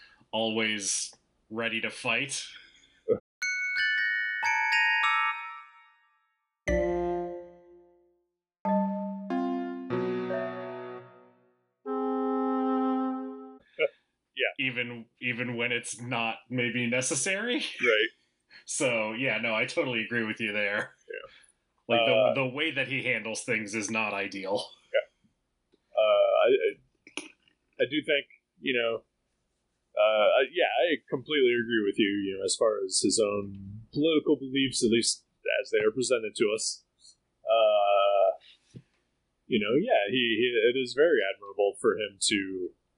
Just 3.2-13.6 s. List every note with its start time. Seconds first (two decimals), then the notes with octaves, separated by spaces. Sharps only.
3.42 F#6 C#7
3.76 F#6 G6 A6 F#7
3.98 G6 A#6
4.43 A5 A#5 G#6 C#7 D7
4.72 G#6 A#6 D#7 F7
5.03 D6 E6 C#7 F7
6.68 B1 F3 D5 B6
8.65 G3 D#5 A5
9.30 C4 F4
9.90 B2 F#3 F4
10.30 C#5 E5
11.87 C4 G#4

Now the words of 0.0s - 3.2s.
always ready to fight.